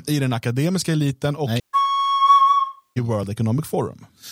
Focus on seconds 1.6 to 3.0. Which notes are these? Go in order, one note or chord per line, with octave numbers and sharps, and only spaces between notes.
C#6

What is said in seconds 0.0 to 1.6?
i den akademiska eliten och Nej.